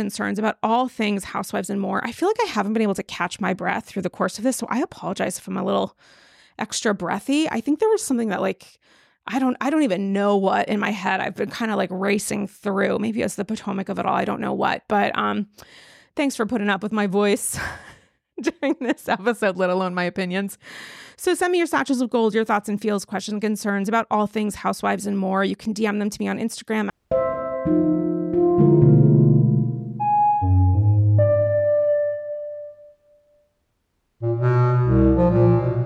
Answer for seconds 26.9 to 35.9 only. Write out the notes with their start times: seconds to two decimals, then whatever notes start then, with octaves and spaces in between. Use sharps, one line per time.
27.11 C5 E5
27.65 F3 D#4 F4
28.33 F4
28.58 D3 F3 G#3 A3 E4 A#4
28.82 B2 G#3 A3
29.99 G#5
30.41 F#2
30.73 G#2
31.18 D5
34.22 A#2
34.37 B2
34.85 C2
35.16 F3
35.30 A#2
35.61 B2